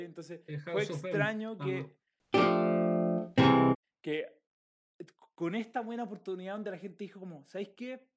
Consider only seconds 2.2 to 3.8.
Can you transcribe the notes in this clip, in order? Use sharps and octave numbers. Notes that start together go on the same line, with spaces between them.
F3 A3 D4 G4
C2 C3 E3 G#3 C4